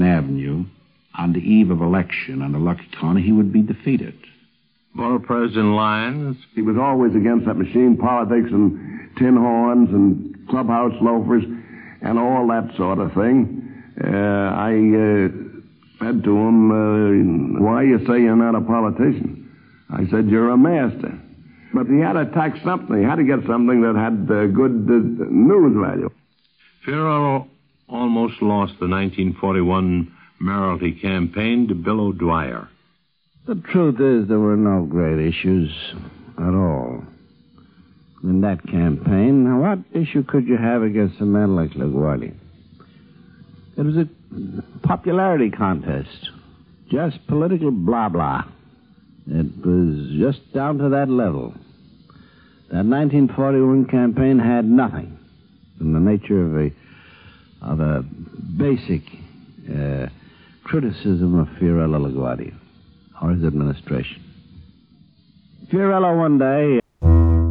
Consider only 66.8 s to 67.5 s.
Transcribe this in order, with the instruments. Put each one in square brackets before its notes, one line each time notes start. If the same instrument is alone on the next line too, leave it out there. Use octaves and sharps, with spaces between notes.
[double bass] E2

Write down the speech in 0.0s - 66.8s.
Avenue on the eve of election on the lucky corner, he would be defeated. Well, President Lyons, he was always against that machine politics and tin horns and clubhouse loafers and all that sort of thing. Uh, I uh, said to him, uh, "Why you say you're not a politician?" I said, "You're a master." But he had to attack something. He had to get something that had uh, good uh, news value. Fiorello almost lost the 1941 mayoralty campaign to Bill O'Dwyer. The truth is, there were no great issues at all in that campaign. Now, what issue could you have against a man like LaGuardia? It was a popularity contest, just political blah blah. It was just down to that level. That 1941 campaign had nothing in the nature of a of a basic uh, criticism of Fiorello LaGuardia or his administration. Fiorello one day